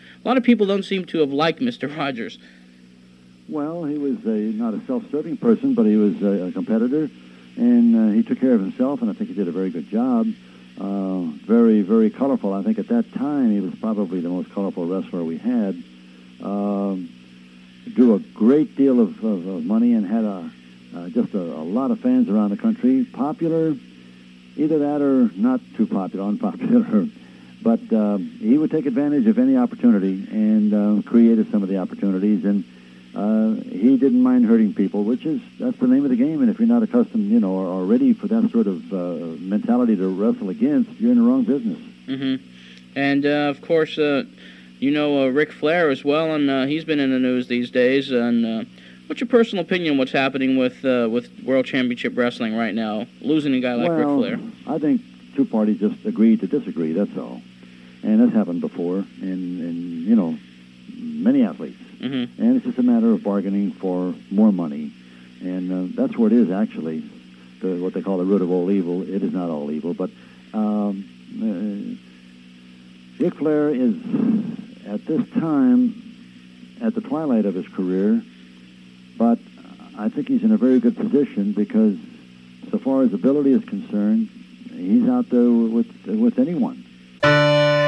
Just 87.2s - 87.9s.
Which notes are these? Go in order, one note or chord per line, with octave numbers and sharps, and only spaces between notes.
D3 D5